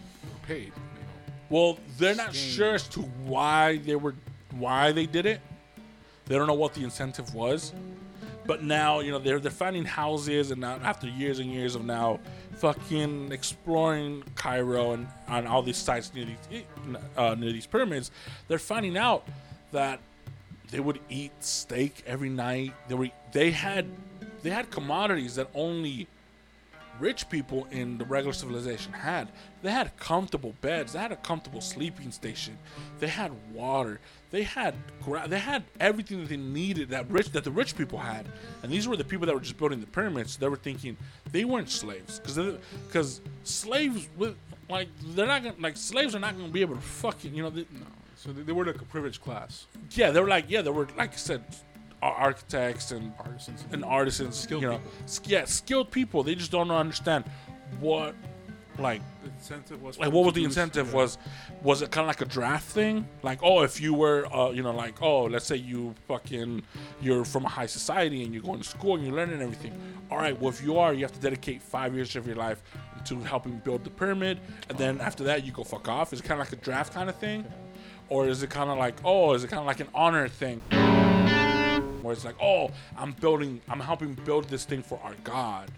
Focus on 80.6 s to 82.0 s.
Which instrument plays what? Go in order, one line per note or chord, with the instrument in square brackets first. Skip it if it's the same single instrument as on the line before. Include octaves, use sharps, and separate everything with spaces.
[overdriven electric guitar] F#2 [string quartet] A2 C#3 G3
[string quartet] C#3 [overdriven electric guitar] D4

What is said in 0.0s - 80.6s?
Paid. Well, they're not sure as to why they were why they did it. They don't know what the incentive was. But now, you know, they're they're finding houses and now after years and years of now fucking exploring Cairo and on all these sites near these uh, near these pyramids, they're finding out that they would eat steak every night. They were they had they had commodities that only rich people in the regular civilization had. They had comfortable beds. They had a comfortable sleeping station. They had water. They had gra- they had everything that they needed that rich that the rich people had. And these were the people that were just building the pyramids. They were thinking they weren't slaves because because slaves with like they're not gonna like slaves are not gonna be able to fucking you know they, So they, they were like a privileged class. yeah they were like yeah they were like I said architects and Artisans. and artisans, Skilled you know, people. yeah, skilled people. They just don't understand what, like, The incentive was. like what was the incentive? yeah. Was was it kind of like a draft thing? Like, oh, if you were, uh, you know, like, oh, let's say you fucking, you're from a high society and you're going to school and you're learning everything. All right, well, if you are, you have to dedicate five years of your life to helping build the pyramid, and then after that, you go fuck off. It's kind of like a draft kind of thing? Or is it kind of like, oh, is it kind of like an honor thing